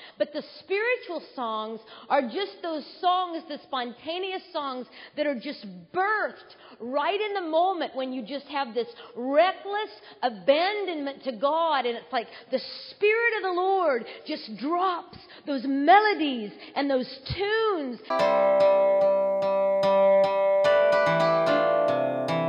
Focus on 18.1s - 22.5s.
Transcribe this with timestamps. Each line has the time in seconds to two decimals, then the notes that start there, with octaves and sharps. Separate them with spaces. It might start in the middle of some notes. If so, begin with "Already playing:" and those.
Already playing: C4 E4 G4
18.19 G3 A4 C5
18.60 G3
19.01 G3
19.42 G3
19.83 G3
20.24 G3
20.64 A3 B4 D5
20.92 G4 B4
21.06 E3
21.20 E4 G4
21.46 A3 D4 F4
21.88 C3
22.28 E3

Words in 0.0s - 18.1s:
But the spiritual songs are just those songs, the spontaneous songs that are just birthed right in the moment when you just have this reckless abandonment to God. And it's like the Spirit of the Lord just drops those melodies and those tunes